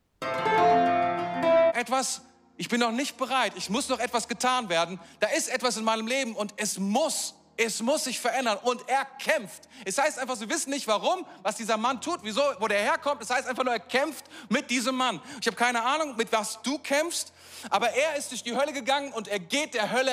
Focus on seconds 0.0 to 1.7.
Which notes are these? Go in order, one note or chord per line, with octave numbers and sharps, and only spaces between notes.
A2 C5
F3 C5
A4
A2 F4
C4
A2
F3
A2 F4
C4
E4
A2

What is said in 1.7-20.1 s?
etwas, ich bin noch nicht bereit, ich muss noch etwas getan werden. Da ist etwas in meinem Leben und es muss es muss sich verändern und er kämpft. Es heißt einfach, sie wissen nicht warum, was dieser Mann tut, wieso, wo der herkommt. Es heißt einfach nur, er kämpft mit diesem Mann. Ich habe keine Ahnung, mit was du kämpfst, aber er ist durch die Hölle gegangen und er geht der Hölle